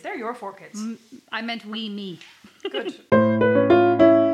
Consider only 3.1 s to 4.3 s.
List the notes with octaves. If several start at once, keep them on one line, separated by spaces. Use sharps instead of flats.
A2 C5
B4
C#4
F4
C#4 E4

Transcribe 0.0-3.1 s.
They're your four kids. Mm, I meant we, me. Good.